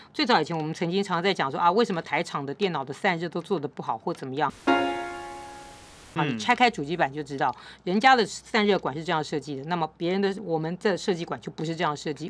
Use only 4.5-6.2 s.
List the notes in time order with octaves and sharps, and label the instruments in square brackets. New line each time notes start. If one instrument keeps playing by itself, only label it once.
[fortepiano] C#4 F4 F5 G#5 A#5 F6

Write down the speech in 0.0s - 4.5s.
最早以前我们曾经常常在讲说啊，为什么台厂的电脑的散热都做的不好或怎么样？